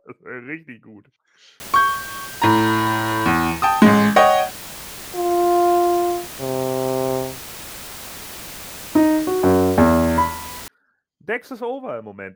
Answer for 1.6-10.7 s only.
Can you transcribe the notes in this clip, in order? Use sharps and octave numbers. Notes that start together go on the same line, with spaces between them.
C#6 G6
A2 A#5
E2
G5 A5 D#6
A1 G#3
C#5 D#5 F#5 G5
F4
C3
D#4
F#4
F#2
E2
B5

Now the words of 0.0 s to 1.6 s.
Das wäre richtig gut.